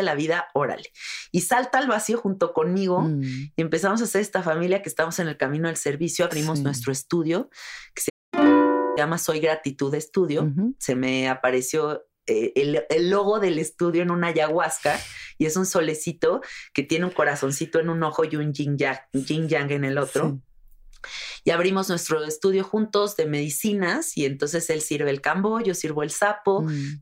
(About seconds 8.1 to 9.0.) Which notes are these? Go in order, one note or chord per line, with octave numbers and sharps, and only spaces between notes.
D4 F4 F#4 B4